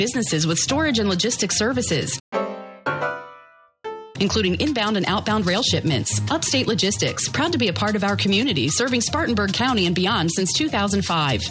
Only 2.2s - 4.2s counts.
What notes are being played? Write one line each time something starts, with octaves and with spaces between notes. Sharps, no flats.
G3 G#3 C4 A4 C#5 E5
G#1 D2 C5 C#6 F6 F#6
B4 D5 E5 F#5 D#6 F6
A4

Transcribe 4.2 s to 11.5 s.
including inbound and outbound rail shipments. Upstate Logistics, proud to be a part of our community, serving Spartanburg County and beyond since 2005.